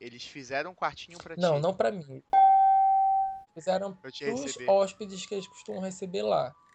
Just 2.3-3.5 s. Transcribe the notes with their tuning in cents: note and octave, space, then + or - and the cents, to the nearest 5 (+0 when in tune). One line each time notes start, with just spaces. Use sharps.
G5 -20